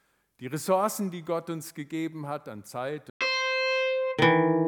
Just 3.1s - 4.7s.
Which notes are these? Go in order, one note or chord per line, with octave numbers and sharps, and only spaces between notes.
C5
D#3 E3